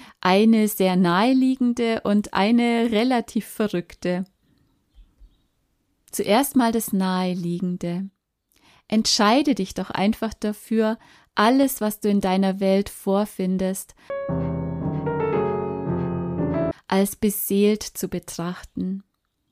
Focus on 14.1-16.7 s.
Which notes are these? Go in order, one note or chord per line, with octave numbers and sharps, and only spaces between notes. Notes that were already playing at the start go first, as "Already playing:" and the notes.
Already playing: C#5
E1 E2 C3
G1 F#2 D#3
A#4
A4
F#2 C#3 F#3 A3 G#4
F#1 F2 C3 F3
F1 E2 C#3 F#3 D4
E4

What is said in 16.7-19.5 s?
als beseelt zu betrachten.